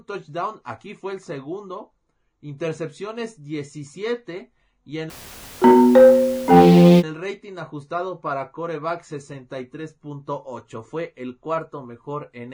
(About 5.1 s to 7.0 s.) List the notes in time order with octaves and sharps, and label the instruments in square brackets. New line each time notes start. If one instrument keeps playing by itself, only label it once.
[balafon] B3 F#4
C5
[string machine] F3 [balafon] C4 A4 G5